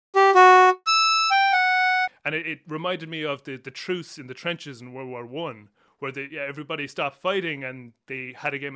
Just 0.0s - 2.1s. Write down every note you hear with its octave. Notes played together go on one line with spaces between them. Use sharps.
G4
F#4
E6
G5
F#5